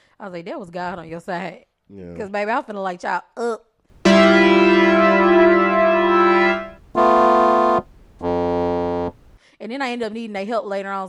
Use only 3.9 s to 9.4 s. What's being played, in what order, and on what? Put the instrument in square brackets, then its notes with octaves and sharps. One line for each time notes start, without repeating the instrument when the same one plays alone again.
[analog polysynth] G3 E4 F4 E5
[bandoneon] A3 B3 F4
F2